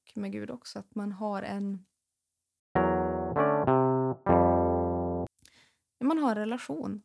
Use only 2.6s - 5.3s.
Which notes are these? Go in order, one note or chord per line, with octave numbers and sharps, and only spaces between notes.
E2 F#3 A#4 A#5
D3 A3 C#4 D5
C3
F2 G3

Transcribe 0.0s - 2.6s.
med Gud också. Att man har en,